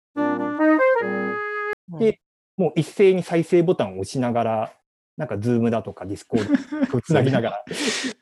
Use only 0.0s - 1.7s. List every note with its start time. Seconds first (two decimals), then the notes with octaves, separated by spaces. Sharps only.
0.16 A#2 G3 C4 D4
0.38 D4
0.59 D#4
0.79 C5
0.95 A#4
1.01 A#2 G3 C4 G#4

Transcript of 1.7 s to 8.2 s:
でもう一斉に再生ボタンを押しながら、なんか、ズームだとか、ディスコードをつなぎながら、